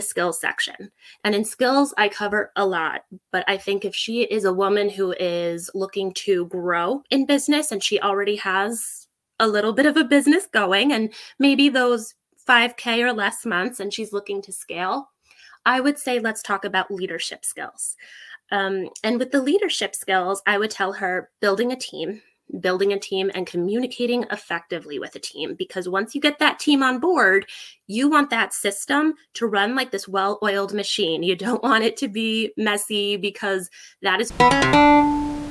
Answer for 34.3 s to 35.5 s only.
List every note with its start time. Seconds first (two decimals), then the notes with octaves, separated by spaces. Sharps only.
34.40 B3
34.51 C#4
34.62 C3
34.73 D4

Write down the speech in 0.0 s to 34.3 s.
skills section. And in skills, I cover a lot. But I think if she is a woman who is looking to grow in business and she already has a little bit of a business going, and maybe those 5K or less months, and she's looking to scale, I would say let's talk about leadership skills. Um, and with the leadership skills, I would tell her building a team, building a team and communicating effectively with a team. Because once you get that team on board, you want that system to run like this well oiled machine. You don't want it to be messy because that is